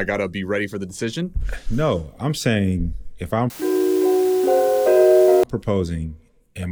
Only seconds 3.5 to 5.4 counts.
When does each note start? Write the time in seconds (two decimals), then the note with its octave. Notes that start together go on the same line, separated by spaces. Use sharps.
3.59 D#4 F#4 A#4
4.02 F#4 C#5 F#5
4.43 C#4 G#4 C5 F#5
4.86 C#4 F#4 A#4 D#5 F#5
5.28 F#4 A#4 F5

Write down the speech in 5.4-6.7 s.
proposing and